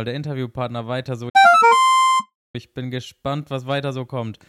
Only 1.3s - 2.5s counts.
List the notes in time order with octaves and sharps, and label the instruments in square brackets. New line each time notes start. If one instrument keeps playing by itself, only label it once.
[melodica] G5
F5
E6
A#4
C6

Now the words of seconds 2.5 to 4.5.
Ich bin gespannt, was weiter so kommt.